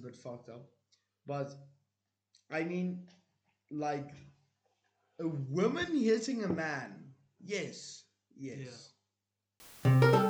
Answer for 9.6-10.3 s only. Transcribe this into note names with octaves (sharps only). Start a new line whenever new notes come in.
C3
A#4
G3 A4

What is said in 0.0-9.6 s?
a bit fucked up. But, I mean, like, a woman hitting a man. Yes. Yes.